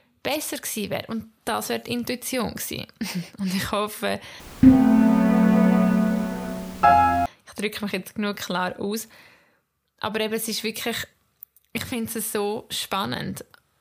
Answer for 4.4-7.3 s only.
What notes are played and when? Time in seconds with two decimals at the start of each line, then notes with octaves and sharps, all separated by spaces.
4.63 F#3 A3 B3 C4
6.83 F2 F5 G#5 E6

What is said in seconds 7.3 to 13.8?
ich drücke mich jetzt genug klar aus. Aber eben, es ist wirklich, ich finde es so spannend.